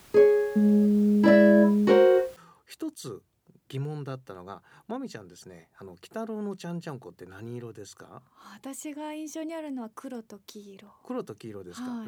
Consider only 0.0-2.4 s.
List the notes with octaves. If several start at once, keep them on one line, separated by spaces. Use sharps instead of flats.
G#4 C#5
G#3
E4 D5 E5
F#4 A#4 C5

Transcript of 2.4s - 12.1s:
一つ疑問だったのがまみちゃんですねあの鬼太郎のちゃんちゃんこって何色ですか？私が印象にあるのは黒と黄色。黒と黄色ですか、はい。